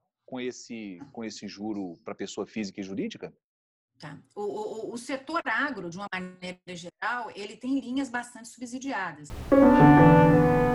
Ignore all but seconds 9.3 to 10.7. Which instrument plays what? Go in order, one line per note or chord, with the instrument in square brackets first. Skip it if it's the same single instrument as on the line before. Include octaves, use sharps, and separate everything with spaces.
[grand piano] C#4
[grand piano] B3 [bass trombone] D4
[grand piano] D3
E3
[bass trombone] B3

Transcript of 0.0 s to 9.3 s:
com esse, com esse juro para pessoa física e jurídica? Tá. O, o, o, setor agro, de uma maneira geral, ele tem linhas bastante subsidiadas.